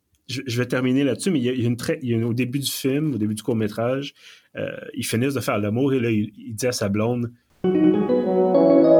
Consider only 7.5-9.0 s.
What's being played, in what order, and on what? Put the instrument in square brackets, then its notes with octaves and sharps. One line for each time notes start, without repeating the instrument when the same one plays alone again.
[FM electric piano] F#3 F#4
D#4
F#3 F#4
G#3 G#4
B3 B4
[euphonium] F#3
[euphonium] E3 [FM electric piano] C#4 C#5
[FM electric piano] C#4 C#5
D#5